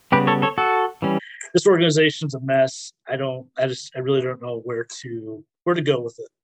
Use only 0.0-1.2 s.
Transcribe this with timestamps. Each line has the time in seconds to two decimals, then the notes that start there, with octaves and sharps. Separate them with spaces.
0.12 C#3 G3 B3 G4 B4
0.27 A4 C#5
0.42 A4 C#5
0.58 F#4 A4
1.02 E3 G3 C#4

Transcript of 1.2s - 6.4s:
this organization's a mess. I don't. I just. I really don't know where to where to go with it.